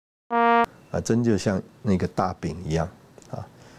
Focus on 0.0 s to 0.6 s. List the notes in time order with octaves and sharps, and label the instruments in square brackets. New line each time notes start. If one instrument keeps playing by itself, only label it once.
[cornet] A#3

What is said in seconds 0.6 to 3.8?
啊，真就像那个大饼一样啊，